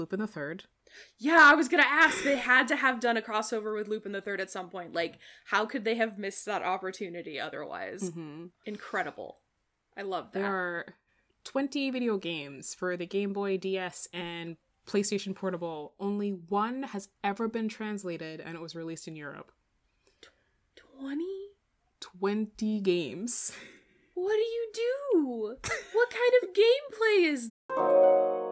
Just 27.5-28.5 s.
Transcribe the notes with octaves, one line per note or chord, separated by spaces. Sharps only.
C5
F#3 A#3 D#4 C#5
D#5
F#5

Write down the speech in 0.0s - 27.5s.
Lupin the Third. Yeah, I was gonna ask. They had to have done a crossover with Lupin the Third at some point. Like, how could they have missed that opportunity otherwise? Mm-hmm. Incredible. I love that. There are 20 video games for the Game Boy, DS, and PlayStation Portable, only one has ever been translated and it was released in Europe. 20? 20 games. What do you do? what kind of gameplay is